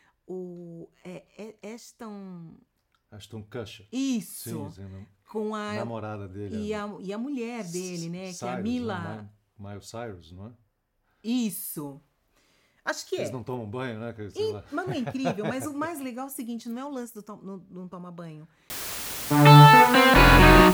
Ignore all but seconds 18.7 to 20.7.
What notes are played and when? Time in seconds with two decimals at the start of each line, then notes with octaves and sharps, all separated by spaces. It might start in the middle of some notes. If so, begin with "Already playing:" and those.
19.31 D3
19.47 A4
19.73 B3
19.95 C4
20.16 F1 D3 C#4 B4
20.39 F#3 D#4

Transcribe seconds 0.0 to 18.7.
O. É, é Ashton. Ashton Kutcher. Isso. Sim, sim, com a namorada dele. E a, e a mulher dele, né? Cyrus, que é a Mila. Né? Miles Cyrus, não é? Isso. Acho que Eles é. não tomam banho, né? E, mas não é incrível, mas o mais legal é o seguinte: não é o lance do tom, no, não tomar banho.